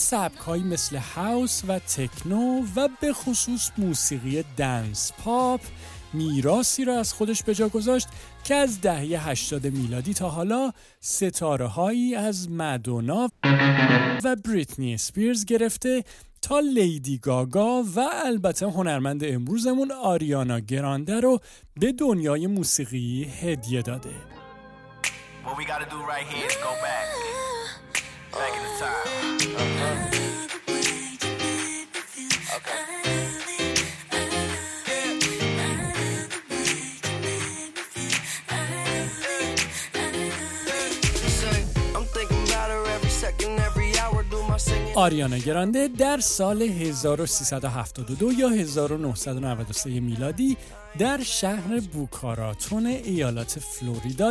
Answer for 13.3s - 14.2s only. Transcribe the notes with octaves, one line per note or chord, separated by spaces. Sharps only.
C#3
C#3
C3
B2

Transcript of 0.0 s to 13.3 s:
سبک مثل house و techno و به خصوص موسیقی dance pop میراسی را از خودش به جا گذاشت که از دهه 80 میلادی تا حالا ستاره هایی از مدونا